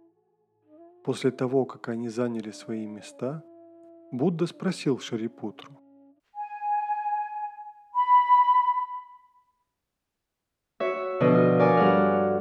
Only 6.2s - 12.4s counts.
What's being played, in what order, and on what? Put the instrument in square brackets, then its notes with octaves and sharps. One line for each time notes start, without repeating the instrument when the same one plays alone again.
[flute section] G#5
B5
[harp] F#4 C#5 E5
B2 D3 F3 D#5
F4
A#4 C#5 D5 G#5
G2 F#4 A4 F#5 F6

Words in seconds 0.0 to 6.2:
После того, как они заняли свои места, Будда спросил Шарипутру,